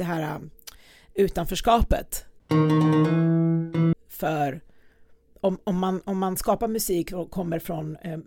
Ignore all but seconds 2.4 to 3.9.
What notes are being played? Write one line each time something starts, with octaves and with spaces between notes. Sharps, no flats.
D#3
D#3
D#3
D#3
E3
E3